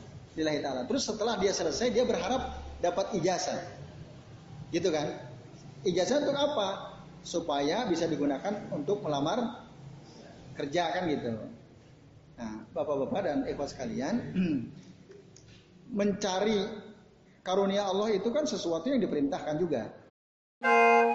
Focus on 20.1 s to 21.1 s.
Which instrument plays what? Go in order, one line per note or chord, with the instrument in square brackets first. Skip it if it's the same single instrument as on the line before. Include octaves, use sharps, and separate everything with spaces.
[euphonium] A#3 [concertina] C5 F5 [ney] G#5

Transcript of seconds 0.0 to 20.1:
Lillahi ta'ala. Terus setelah dia selesai dia berharap dapat ijazah. Gitu kan? Ijazah untuk apa? Supaya bisa digunakan untuk melamar kerja kan gitu. Nah, bapak-bapak dan ikhwas sekalian, mencari karunia Allah itu kan sesuatu yang diperintahkan juga.